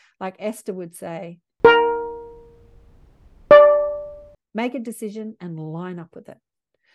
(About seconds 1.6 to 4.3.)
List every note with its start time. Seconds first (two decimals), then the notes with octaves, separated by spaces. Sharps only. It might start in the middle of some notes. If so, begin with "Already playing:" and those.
1.65 A#4
3.51 D5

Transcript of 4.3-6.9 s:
make a decision and line up with it